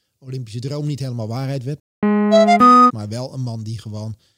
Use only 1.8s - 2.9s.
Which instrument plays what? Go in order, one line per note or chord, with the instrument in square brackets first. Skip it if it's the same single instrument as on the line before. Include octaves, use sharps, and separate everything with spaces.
[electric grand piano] G#3
[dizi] E5
F5
[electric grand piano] B3 [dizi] D#6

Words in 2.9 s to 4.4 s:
Maar wel een man die gewoon